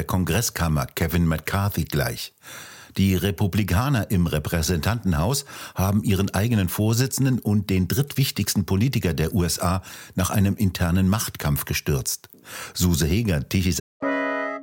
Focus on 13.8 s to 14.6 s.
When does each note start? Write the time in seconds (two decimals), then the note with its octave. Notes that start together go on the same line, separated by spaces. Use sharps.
14.02 C#4 G#4 B4 D#5 E5